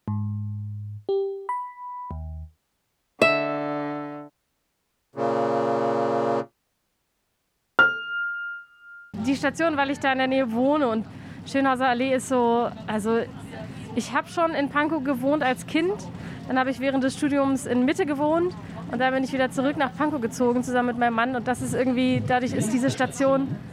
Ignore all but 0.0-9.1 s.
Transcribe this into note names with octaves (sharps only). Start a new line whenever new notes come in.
G#2
G4
B5
D#2
D3 E5
A#2 C#3
F6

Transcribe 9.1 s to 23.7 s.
die Station, weil ich da in der Nähe wohne und Schönhauser Allee ist so, also ich habe schon in Pankow gewohnt als Kind, dann habe ich während des Studiums in Mitte gewohnt und dann bin ich wieder zurück nach Pankow gezogen zusammen mit meinem Mann und das ist irgendwie, dadurch ist diese Station